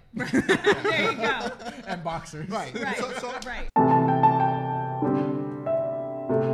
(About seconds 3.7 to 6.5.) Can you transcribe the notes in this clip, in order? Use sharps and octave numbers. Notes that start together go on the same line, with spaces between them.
C3 E3 A3 C4 A5
A5
G5
A5
G5
D3 G3 C4
E5
C3 A3 C4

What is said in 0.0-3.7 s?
there you go. and boxers. Right. Right. So, so, Right.